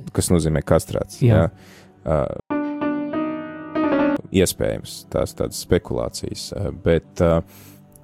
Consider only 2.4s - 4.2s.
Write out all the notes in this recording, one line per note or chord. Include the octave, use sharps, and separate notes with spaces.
D4
D4
D#4
D#4
D4
C#4
D4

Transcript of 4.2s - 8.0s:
iespējams, tās tādas spekulācijas, uh, bet uh,